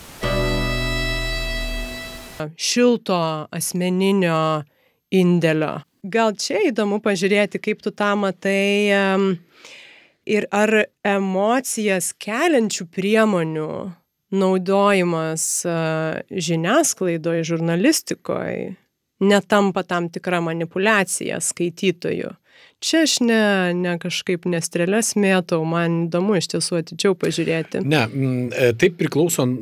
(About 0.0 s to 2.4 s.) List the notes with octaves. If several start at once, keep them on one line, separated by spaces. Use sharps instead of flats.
D#1 B2 D4 E5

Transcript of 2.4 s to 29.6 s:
šilto asmeninio indėlio. Gal čia įdomu pažiūrėti, kaip tu tą matai ir ar emocijas keliančių priemonių naudojimas žiniasklaidoje, žurnalistikoje netampa tam tikra manipulacija skaitytojų. Čia aš ne, ne kažkaip nestrėlės mėtau, man įdomu iš tiesų atidžiau pažiūrėti. Ne, e, tai priklauso